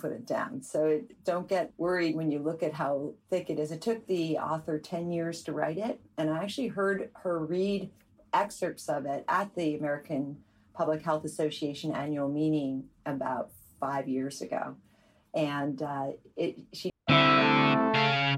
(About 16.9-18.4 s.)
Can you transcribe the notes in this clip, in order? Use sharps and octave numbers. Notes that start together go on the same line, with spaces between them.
D3 C4 E4 E5
A3 A4
C#3 F5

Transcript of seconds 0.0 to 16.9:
put it down. So it, don't get worried when you look at how thick it is. It took the author 10 years to write it. And I actually heard her read excerpts of it at the American Public Health Association annual meeting about five years ago. And uh, it, she